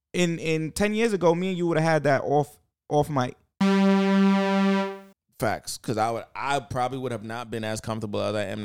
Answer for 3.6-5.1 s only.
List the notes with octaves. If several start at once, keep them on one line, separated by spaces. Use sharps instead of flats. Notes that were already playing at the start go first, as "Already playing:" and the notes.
G3